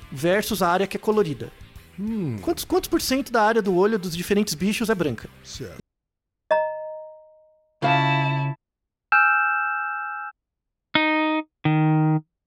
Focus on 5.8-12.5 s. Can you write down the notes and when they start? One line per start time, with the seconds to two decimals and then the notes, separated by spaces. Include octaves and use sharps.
6.51 D#5 A#5
7.82 C#3 E4 F4 F5 A5
9.12 G#5 E6 F6 G6 E7
10.95 D#4
11.65 D#3